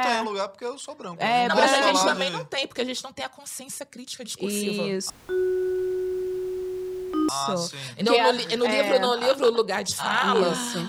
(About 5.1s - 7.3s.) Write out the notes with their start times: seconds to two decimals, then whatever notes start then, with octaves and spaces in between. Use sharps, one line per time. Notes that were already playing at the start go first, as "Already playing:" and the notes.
5.29 F#4
7.13 D#4